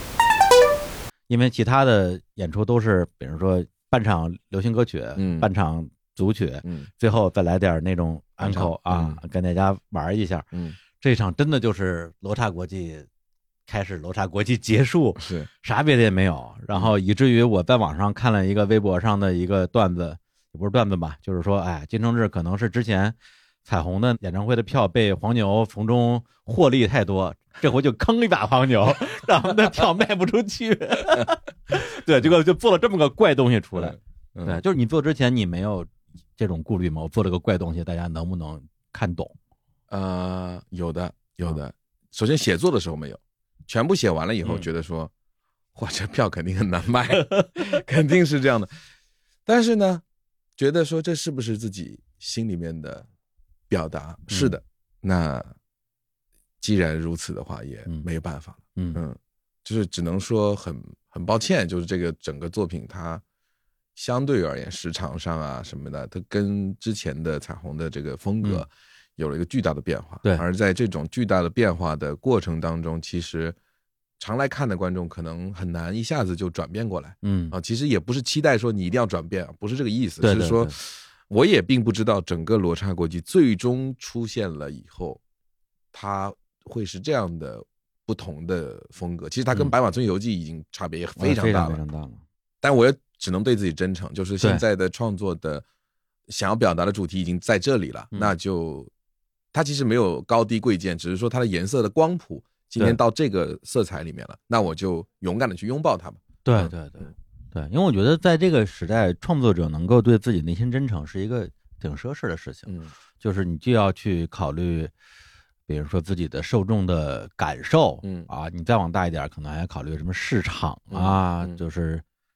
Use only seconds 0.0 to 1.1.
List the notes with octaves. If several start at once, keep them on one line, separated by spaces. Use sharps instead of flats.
A#5
A5
G5
B4
D5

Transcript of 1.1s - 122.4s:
因为其他的演出都是比如说半场流行歌曲，嗯。半场组曲，嗯。最后再来点那种 uncle 啊，跟大家玩一下。嗯，这场真的就是罗刹国际开始，罗刹国际结束，是，啥别的也没有。然后以至于我在网上看了一个微博上的一个段子，也不是段子吧，就是说，哎，金承志可能是之前彩虹的演唱会的票被黄牛从中获利太多，这回就坑一把黄牛，让他们的票卖不出去。对，结果就做了这么个怪东西出来。嗯对，就是你做之前你没有这种顾虑吗？我做了个怪东西，大家能不能看懂？呃，有的，有的。首先写作的时候没有，全部写完了以后，嗯觉得说，哇，这票肯定很难卖，肯定是这样的。但是呢，觉得说这是不是自己心里面的表达？是的。那既然如此的话，也嗯没有办法了。嗯嗯，就是只能说很很抱歉，就是这个整个作品它相对而言时长上啊什么的，它跟之前的彩虹的这个风格嗯有了一个巨大的变化。对而在这种巨大的变化的过程当中，其实常来看的观众可能很难一下子就转变过来嗯啊。其实也不是期待说你一定要转变，不是这个意思，是说我也并不知道整个罗刹国际最终出现了以后，它会是这样的不同的风格。其实它跟嗯《白马村游记》已经差别也非非常大了，非常大了。但我也只能对自己真诚，就是现在的创作的想要表达的主题已经在这里了，嗯那就它其实没有高低贵贱，只是说它的颜色的光谱今天到这个色彩里面了，那我就勇敢的去拥抱它吧。嗯对对对对，因为我觉得在这个时代，创作者能够对自己内心真诚是一个挺奢侈的事情。嗯就是你就要去考虑，比如说自己的受众的感受，嗯啊，你再往大一点，可能还要考虑什么市场啊，嗯嗯就是